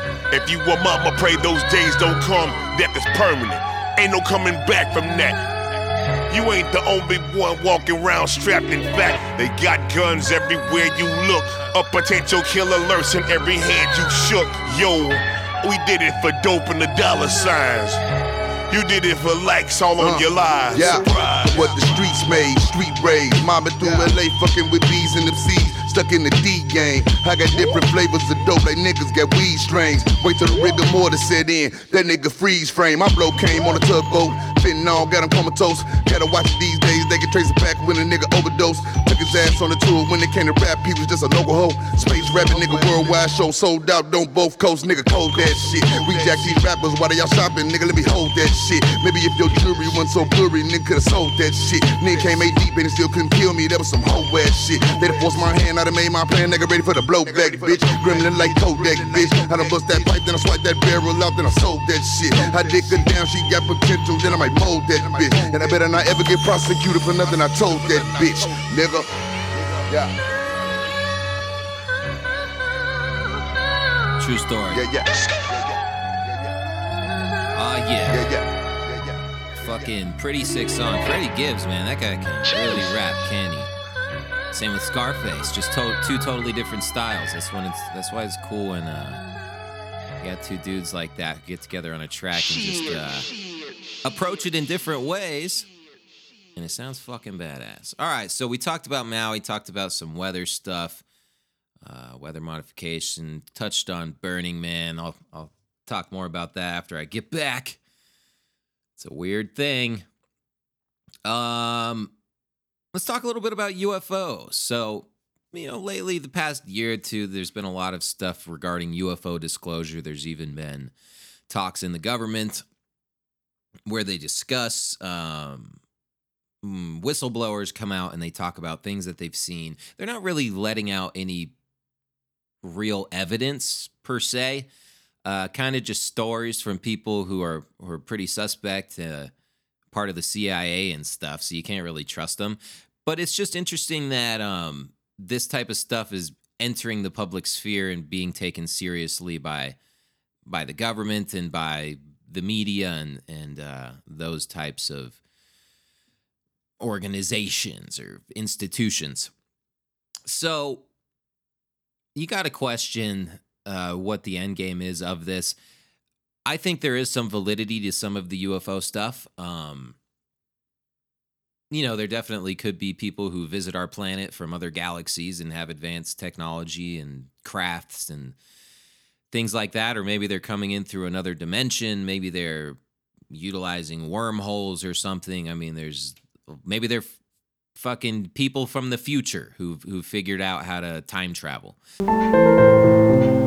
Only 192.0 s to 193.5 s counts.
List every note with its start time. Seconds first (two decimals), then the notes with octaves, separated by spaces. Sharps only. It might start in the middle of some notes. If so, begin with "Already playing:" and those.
Already playing: G3
192.08 A3 A5
192.33 E3 C5
192.46 A#4
192.58 A2 C5
192.84 A2
193.09 C3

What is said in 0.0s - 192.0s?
If you a mama, pray those days don't come. Death is permanent. Ain't no coming back from that. You ain't the only one walking around strapped. In fact, they got guns everywhere you look. A potential killer lurks in every hand you shook. Yo, we did it for dope and the dollar signs. You did it for likes all on Uh, your lives. Yeah, Surprise. what the streets made, street raised. Mama through LA fucking with B's and them C's, stuck in the D game. I got different flavors of dope, like niggas got weed strains. Wait till the rigor mortis set in, that nigga freeze frame. My blow came on a tugboat, fitting on, got him comatose. Gotta watch it these days, they can trace it back when a nigga overdose. Took his ass on the tour when it came to rap, he was just a local hoe. Space rapping nigga, worldwide show sold out, don't both coast, nigga cold that shit. We jack these rappers while they y'all shopping, nigga, let me hold that shit. Maybe if your jewelry wasn't so blurry, nigga could've sold that shit. Nigga came eight deep and it still couldn't kill me, that was some hoe ass shit. They'd have forced my hand, I'd have made my plan, nigga ready for the blowback, bitch. Gremlin like Kodak, bitch. I done bust that pipe, then I swipe that barrel out, then I sold that shit. I dick her down, she got potential, then I might mold that bitch. And I better not ever get prosecuted for nothing I told that bitch, nigga. Yeah, True story. yeah, yeah. Ah, yeah. Yeah, yeah. Yeah, yeah. Fucking pretty sick song. Freddie Gibbs, man, that guy can really rap, can he? Same with Scarface, just to- two totally different styles. That's when it's that's why it's cool when uh, you got two dudes like that who get together on a track and just uh, approach it in different ways. And it sounds fucking badass. All right, so we talked about Maui, talked about some weather stuff, uh, weather modification, touched on Burning Man. I'll I'll talk more about that after I get back. It's a weird thing. Um, let's talk a little bit about UFOs. So, you know, lately, the past year or two, there's been a lot of stuff regarding UFO disclosure. There's even been talks in the government where they discuss um, mm, whistleblowers come out and they talk about things that they've seen. They're not really letting out any real evidence per se uh, kind of just stories from people who are who are pretty suspect, uh, part of the CIA and stuff. So you can't really trust them. But it's just interesting that um, this type of stuff is entering the public sphere and being taken seriously by by the government and by the media and and uh, those types of organizations or institutions. So you got to question uh, what the end game is of this. I think there is some validity to some of the UFO stuff. Um, you know, there definitely could be people who visit our planet from other galaxies and have advanced technology and crafts and things like that. Or maybe they're coming in through another dimension. Maybe they're utilizing wormholes or something. I mean, there's maybe they're fucking people from the future who've who figured out how to time travel.